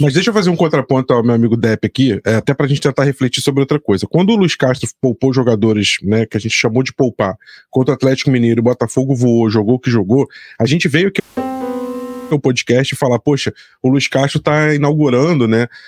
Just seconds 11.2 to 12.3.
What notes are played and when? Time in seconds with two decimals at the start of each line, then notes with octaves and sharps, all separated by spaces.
11.37 C4
11.61 B3